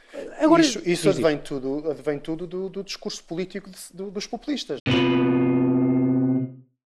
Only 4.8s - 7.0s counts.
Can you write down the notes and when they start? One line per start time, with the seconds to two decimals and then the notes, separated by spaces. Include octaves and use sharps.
4.87 C3 B3 F4 B5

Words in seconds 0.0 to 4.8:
Agora, isso, isso advém tudo, advém tudo do, do discurso político de, do, dos populistas.